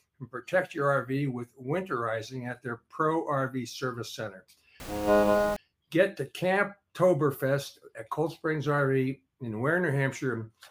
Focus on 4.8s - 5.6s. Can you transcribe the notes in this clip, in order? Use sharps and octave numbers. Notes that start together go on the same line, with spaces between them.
G#2
G#3
G#3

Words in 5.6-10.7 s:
Get to Camp Toberfest at Cold Springs RV in Weare, New Hampshire.